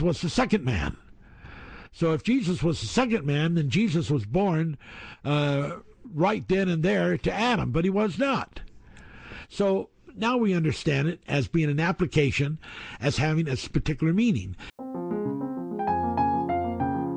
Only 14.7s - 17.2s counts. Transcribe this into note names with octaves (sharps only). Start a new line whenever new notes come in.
C4
F3
G#3
C#3
C4
F3
G#3
G5
F2 G#5
A#3
C#3 G#5
F3
F2 F5
A#3
C#3 G5
F3